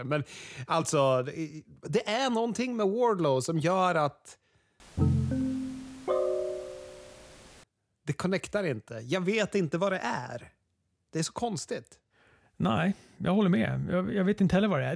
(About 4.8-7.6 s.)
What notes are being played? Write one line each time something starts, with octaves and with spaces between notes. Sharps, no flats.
F2 C3 D#3 A3
C4
F#4 C5 D5 D#5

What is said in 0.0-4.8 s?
Men alltså, det är någonting med Wardlow som gör att